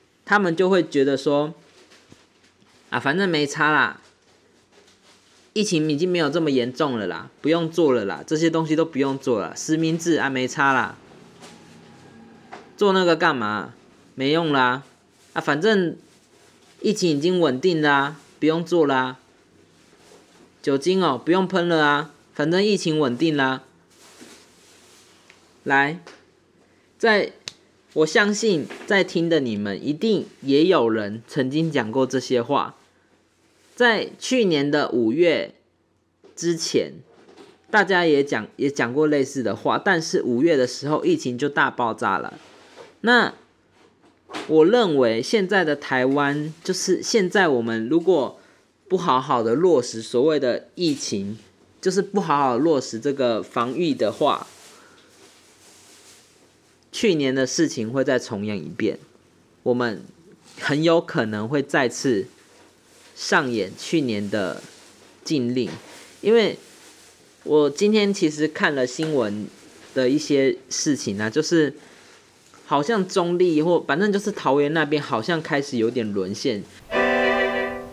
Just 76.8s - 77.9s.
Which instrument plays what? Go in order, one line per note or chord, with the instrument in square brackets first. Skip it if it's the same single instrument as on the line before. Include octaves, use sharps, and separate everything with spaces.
[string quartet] B3 G4 B4 C5 D5 E5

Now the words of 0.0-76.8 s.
他们就会觉得说啊，反正没差啦。疫情已经没有这么严重了啦，不用做了啦，这些东西都不用做了，实名制啊没差啦，做那个干嘛？没用啦，啊反正疫情已经稳定啦，不用做啦。酒精哦不用喷了啊，反正疫情稳定啦。来，在我相信在听的你们一定也有人曾经讲过这些话。在去年的五月之前，大家也讲也讲过类似的话，但是五月的时候疫情就大爆炸了。那我认为现在的台湾，就是现在我们如果不好好的落实所谓的疫情，就是不好好落实这个防御的话，去年的事情会再重演一遍，我们很有可能会再次上演去年的禁令，因为我今天其实看了新闻的一些事情呢，就是好像中立或反正就是桃园那边好像开始有点沦陷，